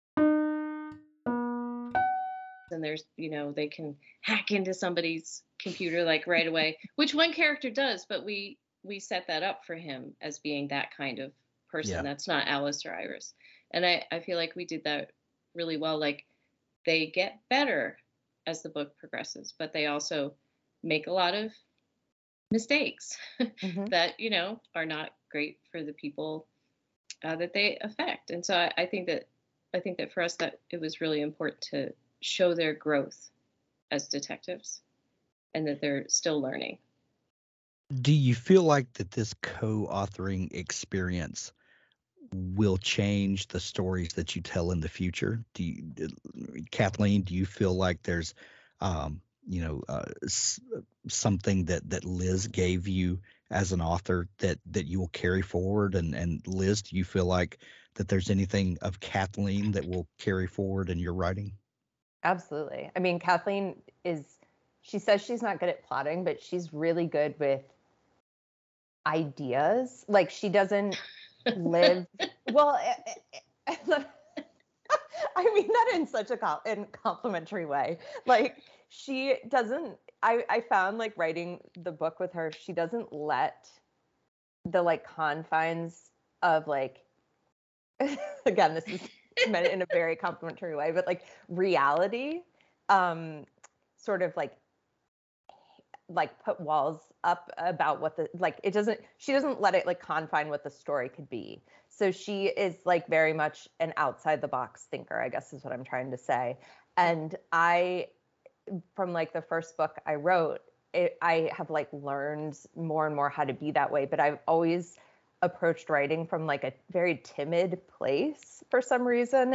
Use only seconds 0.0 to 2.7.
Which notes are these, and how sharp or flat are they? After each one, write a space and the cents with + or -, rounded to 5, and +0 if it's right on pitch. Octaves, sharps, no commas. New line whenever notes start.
D#4 -35
B3 -45
F#5 +25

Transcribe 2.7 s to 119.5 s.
and there's you know they can hack into somebody's computer like right away which one character does but we we set that up for him as being that kind of person Yeah. that's not alice or iris and i i feel like we did that really well like they get better as the book progresses but they also make a lot of mistakes Mhm. that you know are not great for the people uh, that they affect and so I, I think that i think that for us that it was really important to show their growth as detectives and that they're still learning Do you feel like that this co-authoring experience will change the stories that you tell in the future? Do you, Kathleen? Do you feel like there's, um, you know, uh, something that that Liz gave you as an author that that you will carry forward? And and Liz, do you feel like that there's anything of Kathleen that will carry forward in your writing? Absolutely. I mean, Kathleen is, she says she's not good at plotting, but she's really good with ideas. Like, she doesn't live, well, eh, eh, eh, I mean that in such a in complimentary way. Like, she doesn't, I, I found like writing the book with her, she doesn't let the like confines of like, again, this is meant in a very complimentary way, but like reality, um, sort of like like put walls up about what the like it doesn't she doesn't let it like confine what the story could be. So she is like very much an outside the box thinker i guess is what i'm trying to say. And i from like the first book i wrote it, i have like learned more and more how to be that way. But i've always approached writing from like a very timid place for some reason.